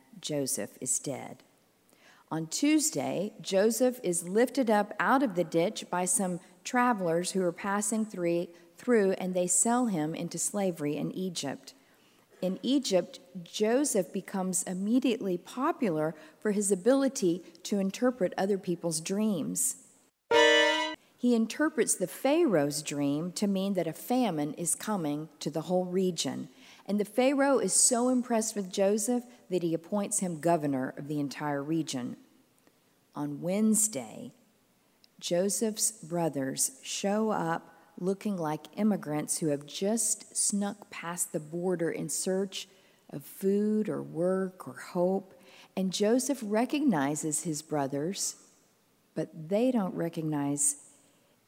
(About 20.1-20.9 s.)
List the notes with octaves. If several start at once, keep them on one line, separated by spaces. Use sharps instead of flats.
D#4 A#4 D5 B5